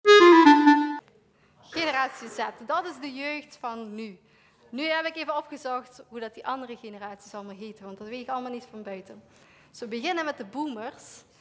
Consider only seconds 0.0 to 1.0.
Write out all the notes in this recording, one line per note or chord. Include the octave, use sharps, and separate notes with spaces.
G#4
F4
E4
D4
D4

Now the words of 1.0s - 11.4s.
Generatie Z, dat is de jeugd van nu. Nu heb ik even opgezocht hoe dat die andere generaties allemaal heten, want dat weet ik allemaal niet van buiten. Dus we beginnen met de boomers.